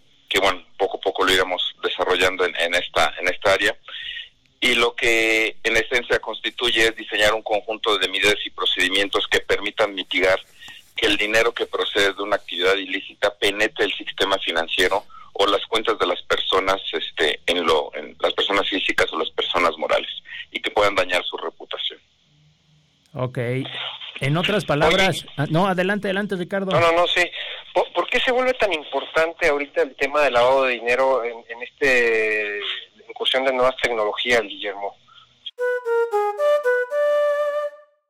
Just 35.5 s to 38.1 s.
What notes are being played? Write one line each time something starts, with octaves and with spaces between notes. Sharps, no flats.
B4
A#4
G#4
D5
B4
D5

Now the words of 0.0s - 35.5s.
que bueno, poco a poco lo iremos desarrollando en, en esta en esta área. Y lo que en esencia constituye es diseñar un conjunto de medidas y procedimientos que permitan mitigar que el dinero que procede de una actividad ilícita penetre el sistema financiero o las cuentas de las personas este en lo en las personas físicas o las personas morales y que puedan dañar su reputación. Ok. En otras palabras, Oye, no, adelante, adelante, Ricardo. No, no, no, sí. ¿Por, ¿Por, qué se vuelve tan importante ahorita el tema del lavado de dinero en, en este incursión de nuevas tecnologías, Guillermo?